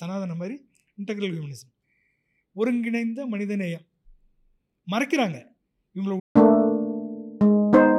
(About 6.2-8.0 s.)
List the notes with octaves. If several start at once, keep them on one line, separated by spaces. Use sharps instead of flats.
A3 A#3 D4
G#3
B3 D#4 C5